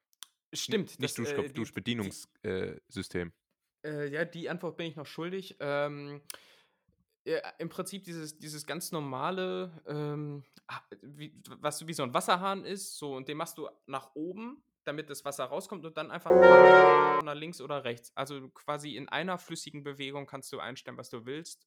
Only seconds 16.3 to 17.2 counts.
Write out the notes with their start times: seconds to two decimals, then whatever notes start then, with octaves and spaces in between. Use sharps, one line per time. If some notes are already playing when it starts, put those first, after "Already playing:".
Already playing: F2 F#3
16.43 A#4
16.49 D3
16.64 A#4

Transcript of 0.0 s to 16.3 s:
Stimmt. Nicht das, Duschkopf, äh, die- Duschbedienungssystem. Äh, ja, die Antwort bin ich noch schuldig. Ähm, ja, Im Prinzip dieses, dieses ganz normale, ähm, ah, wie, was wie so ein Wasserhahn ist, so und den machst du nach oben, damit das Wasser rauskommt und dann einfach